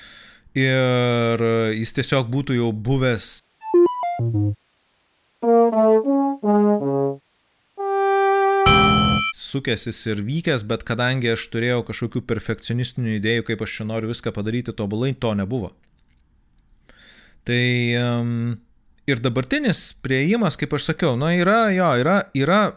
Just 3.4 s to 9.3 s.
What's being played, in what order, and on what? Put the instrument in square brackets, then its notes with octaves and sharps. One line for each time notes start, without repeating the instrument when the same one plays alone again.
[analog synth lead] A5
F4
B5
F5
A#2
G#2
[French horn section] A#3
A3
C#4
G#3
C#3
[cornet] G4
[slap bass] E1 C#2 [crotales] E6 D7 G7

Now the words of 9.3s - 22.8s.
sukęsis ir vykęs, bet kadangi aš turėjau kažkokių perfekcionistinių idėjų, kaip aš čia noriu viską padaryti tobulai, to nebuvo. Tai um, ir dabartinis prieimas, kaip aš sakiau, na yra, jo, yra, yra